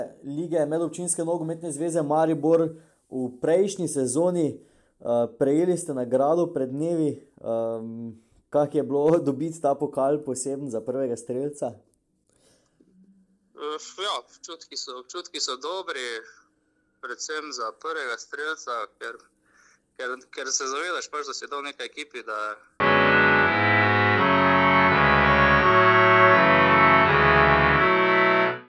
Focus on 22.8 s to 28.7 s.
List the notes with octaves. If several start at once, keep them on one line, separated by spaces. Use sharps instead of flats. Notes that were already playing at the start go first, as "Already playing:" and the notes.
Already playing: F#2 D3 G#3 B3 C#4
D4
G#2 G#3 B3 E4
F#4
F#2 C#3 F#3 A3 G#4
A4
D2 C#3 G#3 B4
C#5
A2 F#3 A3
F#2 C#3 E3 A3 B4
A4
D2 C#3 E3 G#3 G#4
B2 F#3 A3 E4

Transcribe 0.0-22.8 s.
lige Medobčinske nogometne zveze Maribor v prejšnji sezoni. Uh, prejeli ste nagrado pred dnevi. Um, Kako je bilo dobiti ta pokal poseben za prvega streljca? Ja, občutki so, občutki so dobri, predvsem za prvega streljca, ker, ker, ker se zavedaš, pač, da si dal nekaj ekipi, da,